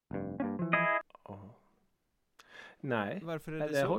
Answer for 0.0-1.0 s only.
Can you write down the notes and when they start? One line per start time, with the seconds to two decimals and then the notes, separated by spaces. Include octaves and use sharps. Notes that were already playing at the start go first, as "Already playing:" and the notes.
0.11 F1 G2
0.40 G2 A#3 C#4
0.59 E3 F3
0.73 E4 G#4 D#5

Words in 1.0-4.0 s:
Ja. Nej. Varför är det, det så?